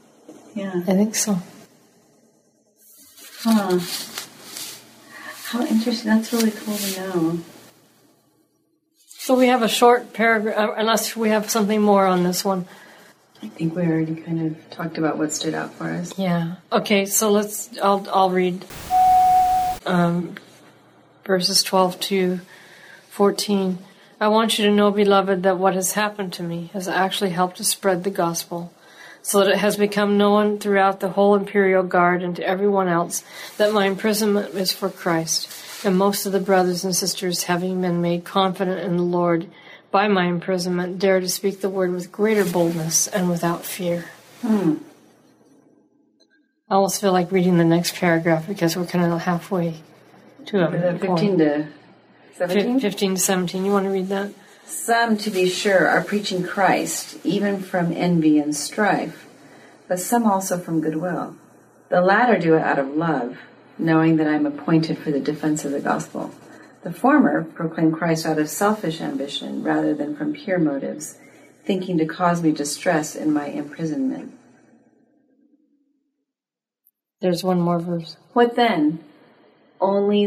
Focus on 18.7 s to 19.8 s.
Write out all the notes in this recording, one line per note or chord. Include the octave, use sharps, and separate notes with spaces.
F#5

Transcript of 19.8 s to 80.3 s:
um, verses twelve to fourteen. I want you to know, beloved, that what has happened to me has actually helped to spread the gospel, so that it has become known throughout the whole imperial guard and to everyone else that my imprisonment is for Christ. And most of the brothers and sisters, having been made confident in the Lord by my imprisonment, dare to speak the word with greater boldness and without fear. Hmm. I almost feel like reading the next paragraph because we're kind of halfway to it. 15 to 17? 15 to 17. You want to read that? Some, to be sure, are preaching Christ, even from envy and strife, but some also from goodwill. The latter do it out of love, knowing that I am appointed for the defense of the gospel. The former proclaim Christ out of selfish ambition rather than from pure motives, thinking to cause me distress in my imprisonment. There's one more verse. What then? Only